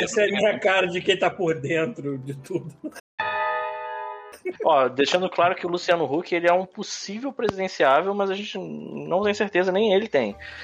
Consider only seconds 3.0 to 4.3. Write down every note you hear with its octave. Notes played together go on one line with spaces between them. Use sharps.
G#4 B4 D#5 A5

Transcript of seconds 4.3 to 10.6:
Ó, deixando claro que o Luciano Huck ele é um possível presidenciável, mas a gente não tem certeza, nem ele tem.